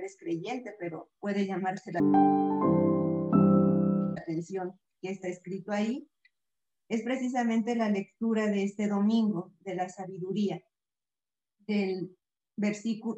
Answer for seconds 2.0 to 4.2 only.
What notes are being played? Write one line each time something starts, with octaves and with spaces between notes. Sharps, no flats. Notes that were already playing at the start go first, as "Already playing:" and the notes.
Already playing: D3 G3 D4
G5
A5
G2 E3 G3 C4 C6
G2 E3 G3 C4 E6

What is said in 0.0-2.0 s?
eres creyente, pero puede llamarse la